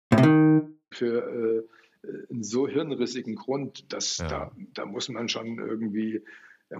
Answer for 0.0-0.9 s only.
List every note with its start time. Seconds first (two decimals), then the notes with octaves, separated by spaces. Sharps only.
0.12 A2
0.18 C3
0.23 D#3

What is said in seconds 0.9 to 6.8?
für äh, einen so hirnrissigen Grund, dass ja. da, da muss man schon irgendwie da